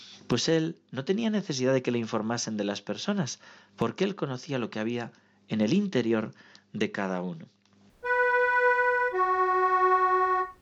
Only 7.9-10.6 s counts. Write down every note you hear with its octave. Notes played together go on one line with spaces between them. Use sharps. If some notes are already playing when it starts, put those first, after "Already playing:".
B4
F#4